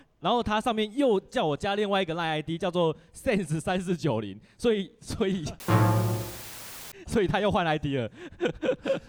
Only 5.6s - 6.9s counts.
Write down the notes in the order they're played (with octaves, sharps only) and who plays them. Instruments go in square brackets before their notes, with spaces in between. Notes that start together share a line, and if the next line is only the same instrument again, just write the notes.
[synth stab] B1 A2 F3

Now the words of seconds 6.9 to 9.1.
所以他又换 ID 了。